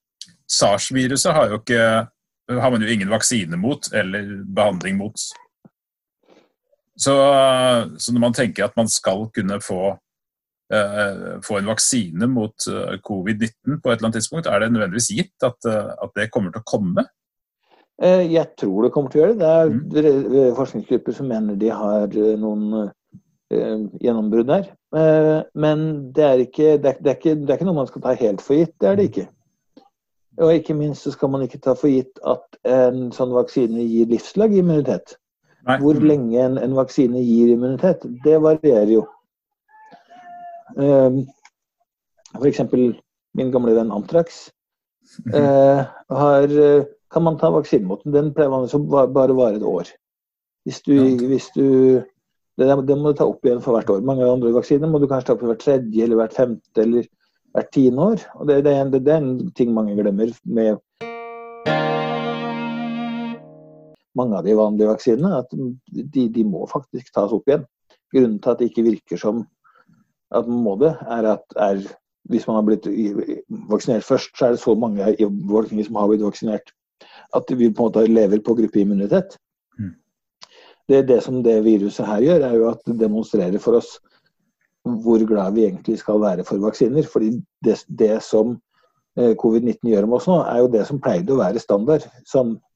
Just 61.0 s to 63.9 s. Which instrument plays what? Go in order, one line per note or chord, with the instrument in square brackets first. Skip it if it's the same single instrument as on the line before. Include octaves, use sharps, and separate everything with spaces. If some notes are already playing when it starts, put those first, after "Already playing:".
[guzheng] A#3
[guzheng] D#3 C#4 F4 [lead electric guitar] A#3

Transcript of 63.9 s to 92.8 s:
mange av de vanlige vaksinene. At de, de må faktisk tas opp igjen. Grunnen til at det ikke virker som at man må det, er at er, hvis man har blitt vaksinert først, så er det så mange i befolkningen som har blitt vaksinert at vi på en måte lever på gruppeimmunitet. Mm. Det, det som det viruset her gjør, er jo at det demonstrerer for oss hvor glad vi egentlig skal være for vaksiner. fordi det, det som covid-19 gjør med oss nå, er jo det som pleide å være standard, sånn